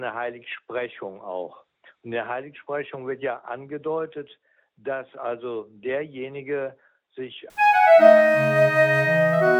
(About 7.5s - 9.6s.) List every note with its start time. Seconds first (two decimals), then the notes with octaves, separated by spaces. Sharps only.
7.59 G#5
7.73 F#5
7.87 E5
7.99 A3 D#4 D#5
8.35 C#3
8.69 C#3
9.04 E3
9.31 E5
9.39 B3 F#4 F#5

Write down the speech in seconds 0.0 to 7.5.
eine Heiligsprechung auch. In der Heiligsprechung wird ja angedeutet, dass also derjenige sich